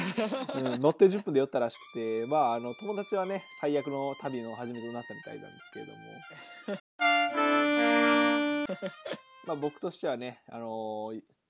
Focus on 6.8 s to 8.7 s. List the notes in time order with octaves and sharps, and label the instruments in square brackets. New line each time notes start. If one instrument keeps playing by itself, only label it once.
[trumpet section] D4 F5
[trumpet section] C4 E4 A4 [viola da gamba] D4
[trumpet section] A#3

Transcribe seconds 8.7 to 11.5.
まあ僕としてはね、あの